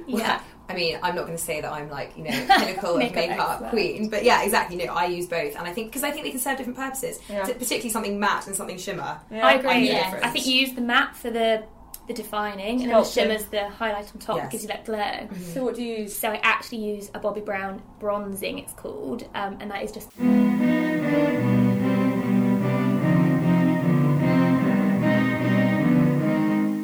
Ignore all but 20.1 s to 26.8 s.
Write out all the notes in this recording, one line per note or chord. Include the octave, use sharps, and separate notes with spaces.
F3 G#3 B3
F3 B3 D#4
D#3 B3 D4
B2 G3 B3
B2 G3 C4
B2 G3 B3
C3 G3 B3 D4
D3 F3 C4 D#4
C3 F3 C4 D#4
D3 F3 B3
C3 F3 C4 D#4
C3 D#3 G3 B3
B2 G#3 C4 D#4
B2 G3 C4 D#4
D3 F3 B3
D#3 G#3 C4 D#4